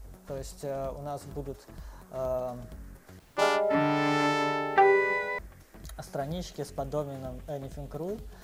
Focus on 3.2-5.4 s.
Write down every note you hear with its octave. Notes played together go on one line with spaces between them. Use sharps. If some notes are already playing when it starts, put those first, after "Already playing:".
G3 G#3 D4 F5
D3 A4
G4 B4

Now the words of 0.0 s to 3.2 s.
То есть э, у нас будут э,